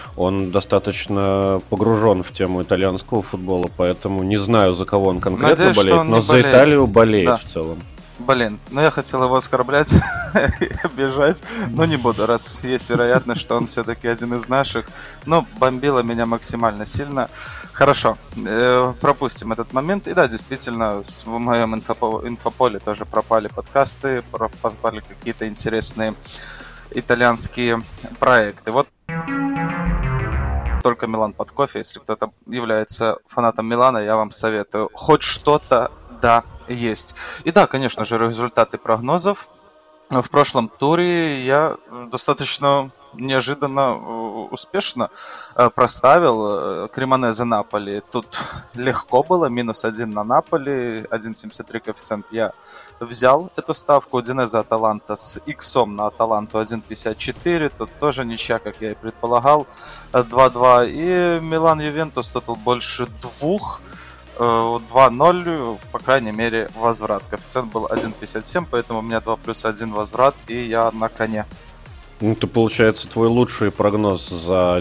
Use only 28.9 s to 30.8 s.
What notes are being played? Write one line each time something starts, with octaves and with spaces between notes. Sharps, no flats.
E3
C#4
E3
F3
G1
C3
A2
C#2
A#1